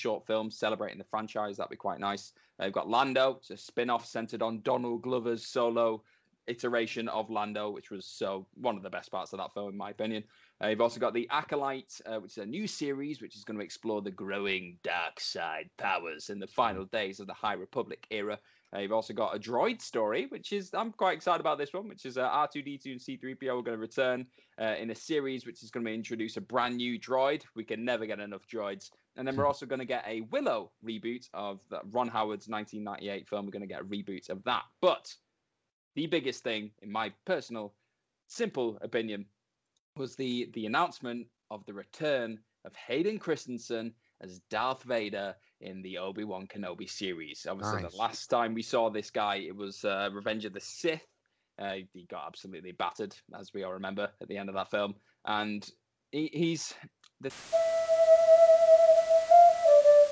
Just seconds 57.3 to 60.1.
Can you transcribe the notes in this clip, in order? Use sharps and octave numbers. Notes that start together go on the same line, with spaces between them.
E5
E5
E5
F5
E5
D5
D5